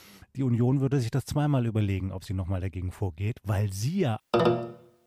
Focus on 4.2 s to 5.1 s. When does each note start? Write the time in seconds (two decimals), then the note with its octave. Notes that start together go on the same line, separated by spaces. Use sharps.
4.34 A#2
4.40 E3
4.46 A#2